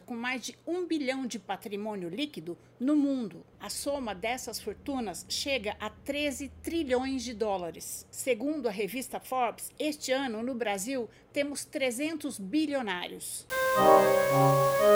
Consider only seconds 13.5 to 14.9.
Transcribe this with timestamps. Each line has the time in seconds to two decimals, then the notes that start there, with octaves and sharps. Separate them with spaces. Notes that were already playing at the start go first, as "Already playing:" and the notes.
Already playing: C5
13.76 C3 D#3 G3 D#5
13.86 C#5
13.96 C5
14.05 C#5
14.28 C#3 G3
14.72 C#5
14.79 G#3 D#5